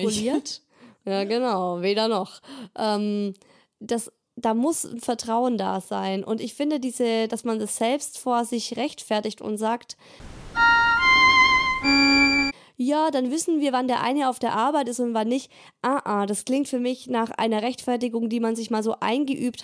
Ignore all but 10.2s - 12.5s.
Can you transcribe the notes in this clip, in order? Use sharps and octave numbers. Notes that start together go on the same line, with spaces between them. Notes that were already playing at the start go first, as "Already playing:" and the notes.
A#5 F6
C6
C#4 D7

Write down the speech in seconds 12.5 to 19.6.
ja, dann wissen wir, wann der eine auf der Arbeit ist und wann nicht. Ah, ah, das klingt für mich nach einer Rechtfertigung, die man sich mal so eingeübt